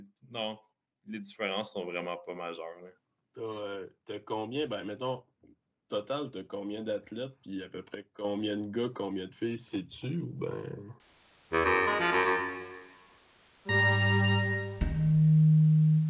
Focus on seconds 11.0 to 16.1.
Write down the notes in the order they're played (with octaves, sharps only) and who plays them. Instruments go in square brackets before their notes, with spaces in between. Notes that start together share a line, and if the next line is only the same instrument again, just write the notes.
[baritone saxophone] E2
F#2
G#3
F3
F#2
F#2
[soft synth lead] G#2 [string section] G3 [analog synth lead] A#5
[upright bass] D#3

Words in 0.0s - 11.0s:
non, les différences sont vraiment pas majeures. Euh, t'as combien, ben mettons, total, t'as combien d'athlètes, puis à peu près combien de gars, combien de filles, sais-tu? Ou ben.